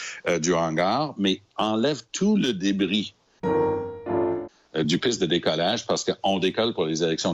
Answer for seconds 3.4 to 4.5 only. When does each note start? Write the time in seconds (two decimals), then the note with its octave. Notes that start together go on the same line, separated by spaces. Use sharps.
3.43 G1 F2 D#3 A#4
4.06 A1 A2 A3 D4 F4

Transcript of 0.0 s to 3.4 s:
euh, du hangar, mais enlève tout le débris